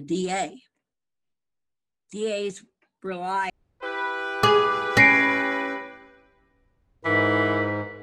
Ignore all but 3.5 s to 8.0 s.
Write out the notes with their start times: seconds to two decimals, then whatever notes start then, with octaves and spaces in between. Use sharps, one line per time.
3.83 E4 G4 B4
4.43 G#4 D6
4.97 C#4 A#6 C7 D7
7.05 G#2 E3 A#4 B5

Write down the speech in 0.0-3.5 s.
DA. DAs rely